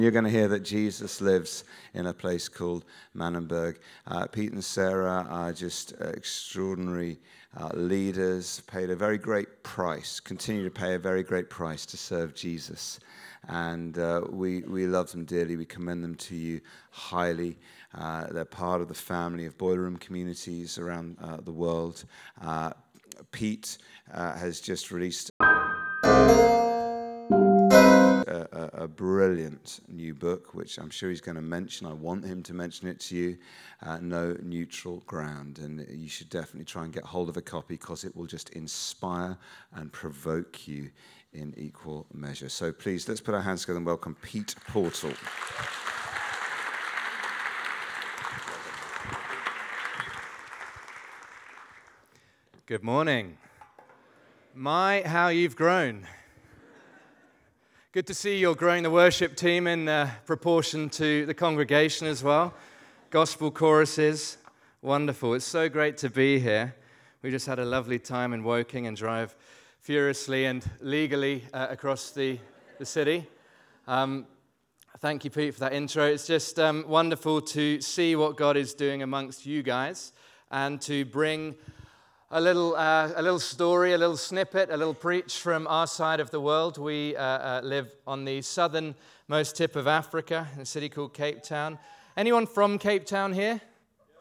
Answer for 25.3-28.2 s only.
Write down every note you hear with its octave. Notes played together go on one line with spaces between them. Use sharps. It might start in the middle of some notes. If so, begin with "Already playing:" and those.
D#6 G6
C2 G#2
A#3
G3 F5
C4 D#4 B4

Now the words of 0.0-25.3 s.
you're going to hear that Jesus lives in a place called Manenberg. Uh, Pete and Sarah are just extraordinary uh, leaders, paid a very great price, continue to pay a very great price to serve Jesus and uh, we, we love them dearly. We commend them to you highly. Uh, they're part of the family of boiler room communities around uh, the world. Uh, Pete uh, has just released